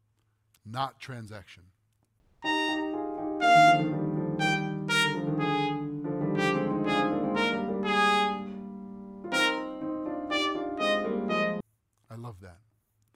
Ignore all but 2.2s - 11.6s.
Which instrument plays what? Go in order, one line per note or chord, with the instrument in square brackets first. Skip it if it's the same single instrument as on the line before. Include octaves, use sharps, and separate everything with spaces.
[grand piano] D#4 G4 [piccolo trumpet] A#5
[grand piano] D#4 G4
F4 G#4
D#4 G4
[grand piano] A#3 D4 [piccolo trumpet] F5
[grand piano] D#3
D3 F3
D#3
D#3 G3
D3 F3
[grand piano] D#3 G3 [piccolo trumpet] G5
[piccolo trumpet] A#4
[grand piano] D3
D3 F3
D#3
[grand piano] D3 [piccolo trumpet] G#4
[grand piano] D3 F3
D#3 G3
[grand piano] D3 F3 [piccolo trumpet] G4
[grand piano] G#3 C4
C4 D#4
[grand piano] D4 F4 [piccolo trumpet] G#4
[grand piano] C4 D#4
A#3 D4
G#3 C4
[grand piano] A#3 D4 [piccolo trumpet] A#4
[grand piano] G3 A#3
G3 A#3
[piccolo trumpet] G#4
[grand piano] F4
[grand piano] C4 D#4 [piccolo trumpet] A#4
[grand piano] C4 D#4
D4 F4
[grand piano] D#4 G4 [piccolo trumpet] D5
[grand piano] D4 F4
[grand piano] G#3 C4 [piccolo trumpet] D#5
[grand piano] G3 A#3
[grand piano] F3 G#3 [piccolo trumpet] D#5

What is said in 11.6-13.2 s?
I love that.